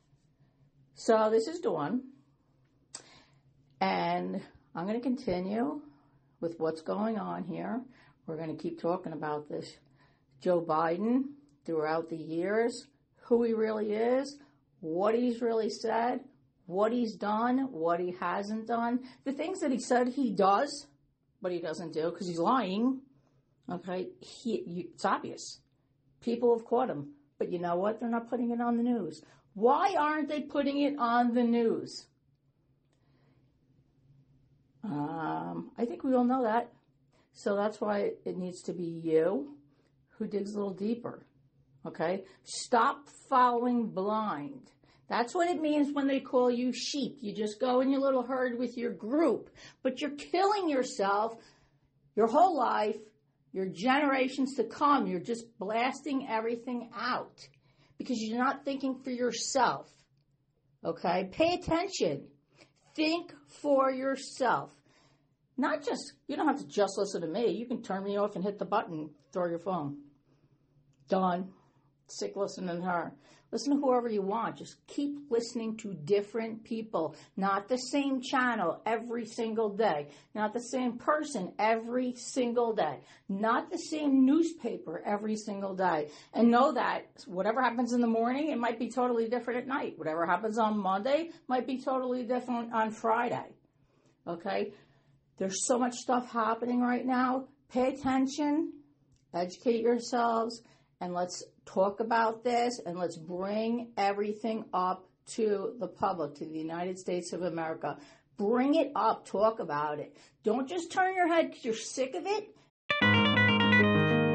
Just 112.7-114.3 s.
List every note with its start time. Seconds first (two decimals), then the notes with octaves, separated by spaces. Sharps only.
112.90 D5
113.01 G#2 B4
113.14 G#2 A#4
113.25 D5
113.33 G#2 B4
113.48 G#2 A#4
113.60 G#2 A#4
113.72 B4
113.79 G#3 D#5
113.95 D#3
114.11 A#3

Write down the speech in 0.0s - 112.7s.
So this is Dawn, and I'm going to continue with what's going on here. We're going to keep talking about this Joe Biden throughout the years, who he really is, what he's really said, what he's done, what he hasn't done, the things that he said he does, but he doesn't do because he's lying. Okay, he, you, it's obvious. People have caught him, but you know what? They're not putting it on the news. Why aren't they putting it on the news? Um, I think we all know that. So that's why it needs to be you who digs a little deeper. Okay? Stop following blind. That's what it means when they call you sheep. You just go in your little herd with your group, but you're killing yourself your whole life, your generations to come. You're just blasting everything out because you're not thinking for yourself. Okay? Pay attention. Think for yourself. Not just, you don't have to just listen to me. You can turn me off and hit the button, throw your phone. Done. Sick listening to her. Listen to whoever you want. Just keep listening to different people. Not the same channel every single day. Not the same person every single day. Not the same newspaper every single day. And know that whatever happens in the morning, it might be totally different at night. Whatever happens on Monday might be totally different on Friday. Okay? There's so much stuff happening right now. Pay attention, educate yourselves, and let's talk about this and let's bring everything up to the public, to the United States of America. Bring it up, talk about it. Don't just turn your head because you're sick of it.